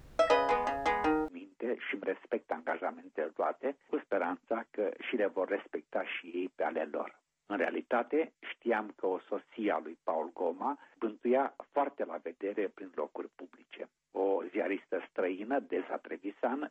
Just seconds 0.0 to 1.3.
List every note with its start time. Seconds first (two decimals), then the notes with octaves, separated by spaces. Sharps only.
0.19 E5
0.30 C#3 B4 D#5
0.49 G#3 B3
0.67 C#3
0.86 G#3 B3
1.04 D#3